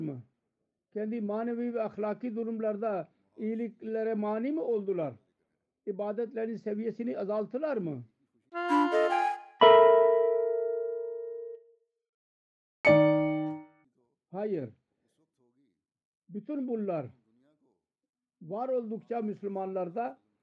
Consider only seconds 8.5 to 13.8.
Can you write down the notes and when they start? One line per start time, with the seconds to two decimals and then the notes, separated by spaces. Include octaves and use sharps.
8.54 F4
8.70 D4 B5
8.92 A4 D#5
9.10 G5 G#5
9.61 A4 A#4 E5 A#5 B5
12.85 D#3 D5 C#7